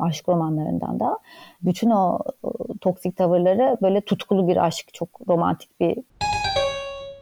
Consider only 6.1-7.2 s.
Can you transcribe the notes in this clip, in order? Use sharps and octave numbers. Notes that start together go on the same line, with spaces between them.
G#5
G#5
G5
C#5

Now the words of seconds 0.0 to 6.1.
aşk romanlarından da bütün o toksik tavırları böyle tutkulu bir aşk, çok romantik bir